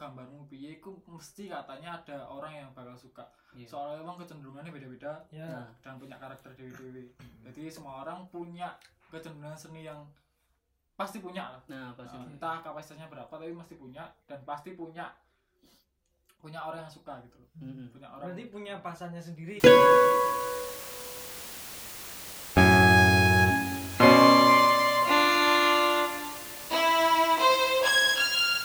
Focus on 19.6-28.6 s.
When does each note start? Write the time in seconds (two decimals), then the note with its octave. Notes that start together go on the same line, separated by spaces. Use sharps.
19.64 B4 C#5
22.57 F#2 A2 G#5
24.00 B2 C#4 D5 C6
25.05 D4 F4
26.72 E4
27.40 C5
27.85 G#6
28.18 F6